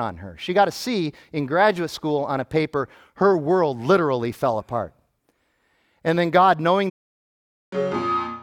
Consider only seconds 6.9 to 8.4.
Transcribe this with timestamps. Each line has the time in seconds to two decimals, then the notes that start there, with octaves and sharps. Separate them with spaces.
7.72 C#3 F#3
7.92 F2 A#2 D#6